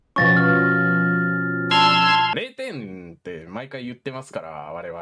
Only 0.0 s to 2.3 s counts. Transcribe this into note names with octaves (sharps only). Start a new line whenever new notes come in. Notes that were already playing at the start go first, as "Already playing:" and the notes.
B2 F3 C#4 C#6 A6 A#6
F6
A5 C6 E6 G#6 F7 G7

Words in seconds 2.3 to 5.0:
0点って毎回言ってますから、我々。